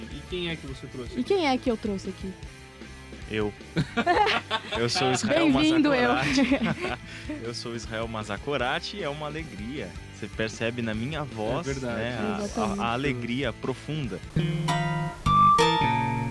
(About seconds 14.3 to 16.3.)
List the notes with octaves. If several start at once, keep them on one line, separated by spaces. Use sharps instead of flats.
D#3 F3
D#4 F5 B5
G1 D6
E3 A#4 A5 D#6
A#2 C#3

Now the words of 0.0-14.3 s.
E quem é que você trouxe? E quem é que eu trouxe aqui? Eu. Eu sou Israel Bem-vindo, eu. Eu sou Israel Mazakorati e é uma alegria. Você percebe na minha voz É verdade. né, a- a, a alegria profunda.